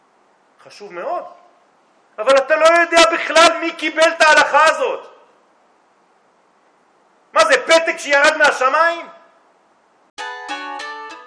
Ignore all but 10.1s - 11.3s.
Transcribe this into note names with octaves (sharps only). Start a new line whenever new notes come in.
G#4 B4 F#5 A5
D4 F#4 C#5 G#5
D4 A4 D5 A5
B3 E4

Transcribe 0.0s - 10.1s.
חשוב מאוד. אבל אתה לא יודע בכלל מי קיבל את ההלכה הזאת. מה זה, פתק שירד מהשמיים?